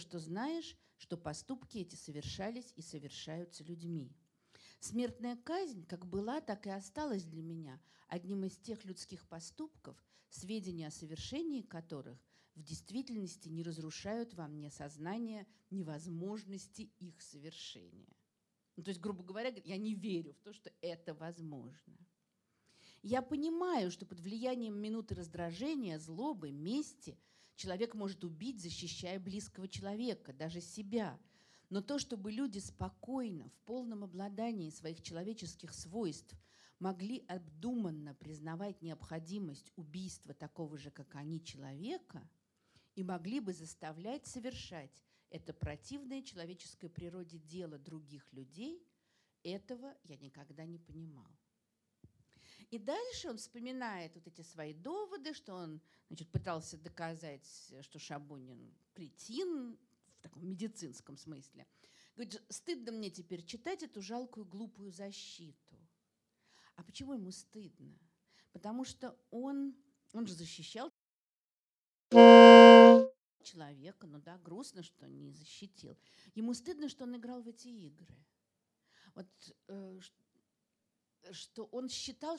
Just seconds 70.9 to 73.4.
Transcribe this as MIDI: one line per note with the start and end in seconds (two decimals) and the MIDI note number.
72.14 72.99 58
72.14 73.05 72